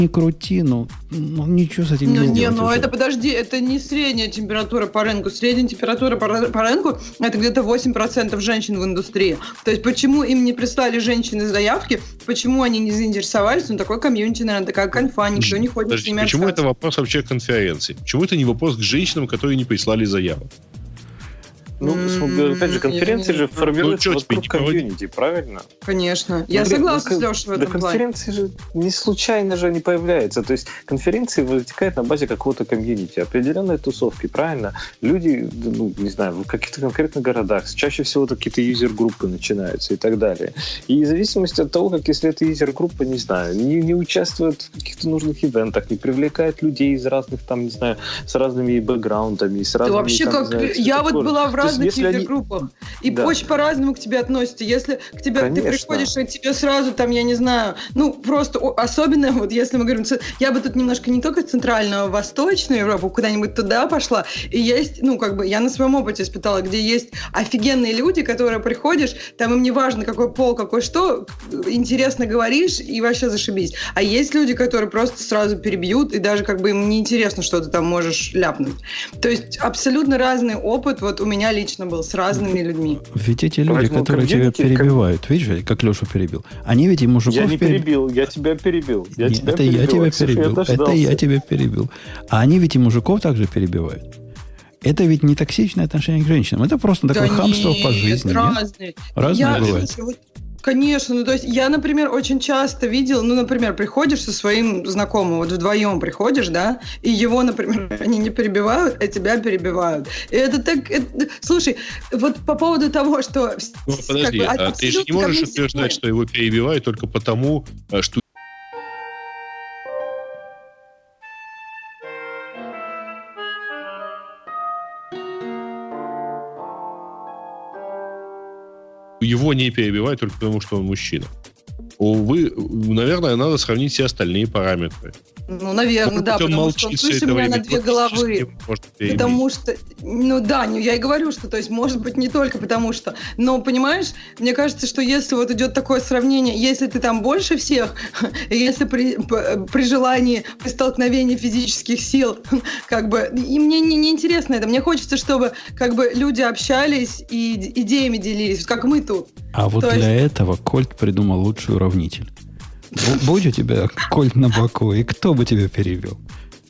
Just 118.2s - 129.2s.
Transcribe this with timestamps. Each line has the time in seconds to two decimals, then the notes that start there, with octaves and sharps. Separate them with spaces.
118.36 G5 A#5
118.73 A#4 A5
119.86 C5 D5
120.00 G5
121.22 A5
122.02 D#3 A#4 C5
122.54 B2 E3 A#3
122.72 A3 E4
123.37 G#4
123.58 G#5
123.70 D4
123.83 G3
123.99 D#5
124.47 D#5 F5
125.12 F#4 A#5
125.41 A#3
125.91 D3 F4
126.56 D#3 F3 A3
127.27 G#5
127.72 G3 G4 C#6